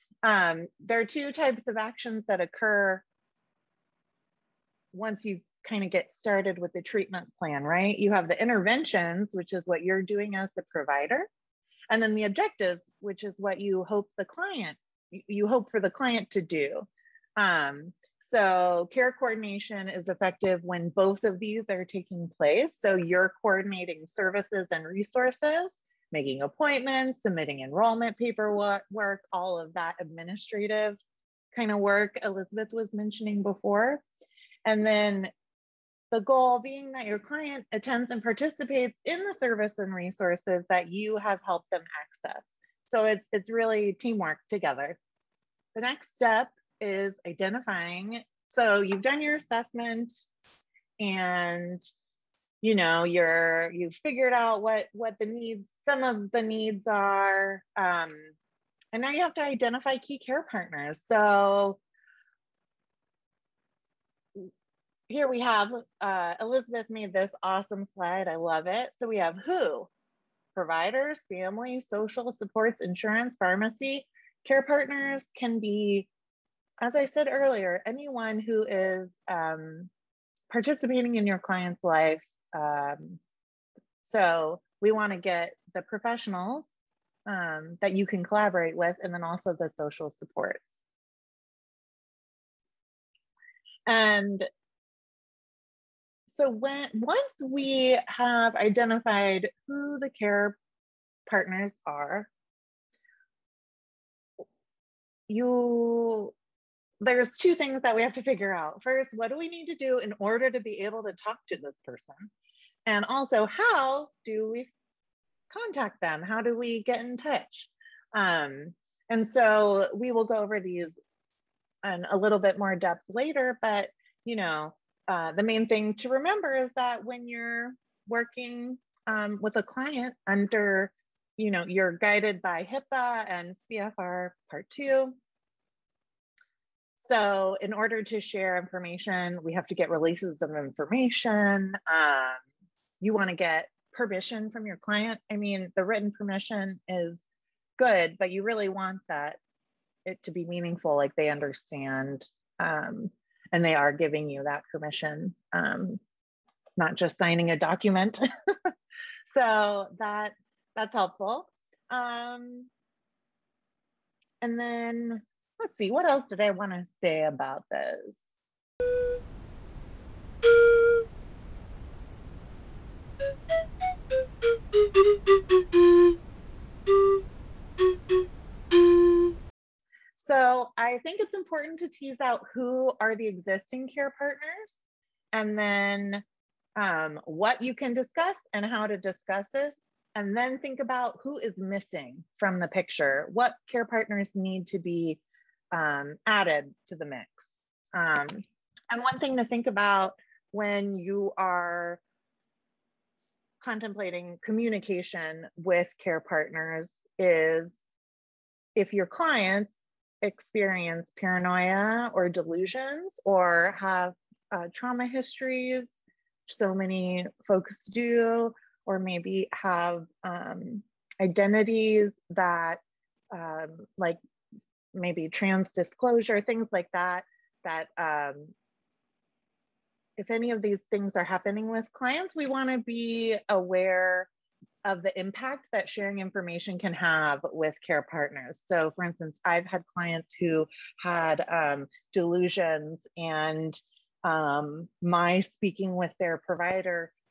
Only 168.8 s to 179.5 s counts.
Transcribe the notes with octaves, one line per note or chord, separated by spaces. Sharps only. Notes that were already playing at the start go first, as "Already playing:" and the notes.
Already playing: B4
A#4
C#5
E5
F#5
C5
A#4
G#4
G4
G#4
G4
F#4
F4
G4
F#4
F#4
F4